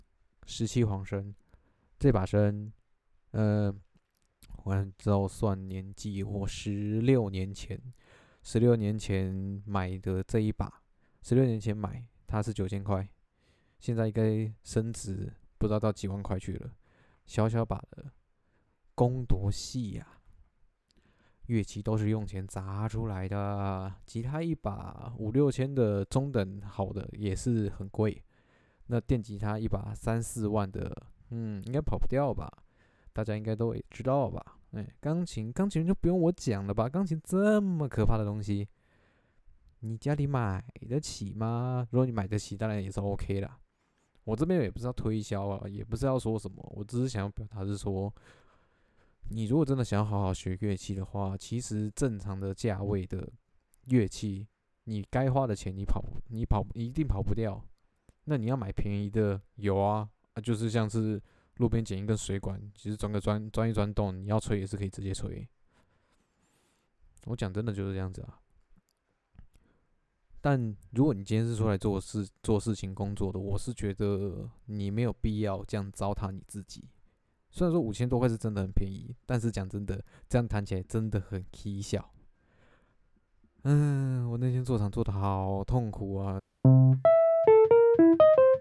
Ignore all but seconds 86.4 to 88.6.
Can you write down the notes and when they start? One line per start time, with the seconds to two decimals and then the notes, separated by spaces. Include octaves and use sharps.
86.65 C3
87.05 E5
87.47 A4
87.71 A#4
87.99 E4
88.20 D#5
88.38 C5